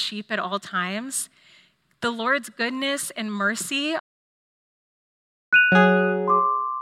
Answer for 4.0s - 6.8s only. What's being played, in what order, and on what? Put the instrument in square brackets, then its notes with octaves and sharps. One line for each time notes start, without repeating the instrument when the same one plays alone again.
[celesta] F#6 D#7 F7
[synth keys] F#3 G#4
[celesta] C6 D6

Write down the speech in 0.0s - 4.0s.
sheep at all times, the Lord's goodness and mercy